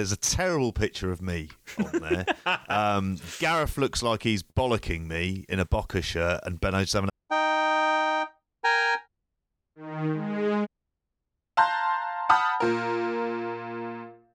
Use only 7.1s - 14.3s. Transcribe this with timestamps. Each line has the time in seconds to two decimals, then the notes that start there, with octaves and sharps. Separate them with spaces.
7.31 D#4 G5
8.64 A#4 G5 G#5 A#5
9.76 D#3
10.13 G#3
11.57 F5 A5 A#5 C6 F#6 G6
12.29 F#5 A5 B5 D#6 F6 G6
12.60 A#2 A#4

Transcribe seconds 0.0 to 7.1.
There's a terrible picture of me on there. um, Gareth looks like he's bollocking me in a Boca shirt, and Benno's just having